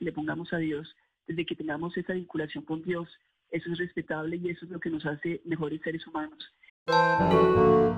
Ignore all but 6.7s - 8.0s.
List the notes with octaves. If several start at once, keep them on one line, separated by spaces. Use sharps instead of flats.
E3 B4 C5 A5
F#1 F#2 E3 F3 G3
F#4 A4
G#1 A2 D3 F3 A3 A#3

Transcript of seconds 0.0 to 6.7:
que le pongamos a Dios, desde que tengamos esa vinculación con Dios, eso es respetable y eso es lo que nos hace mejores seres humanos.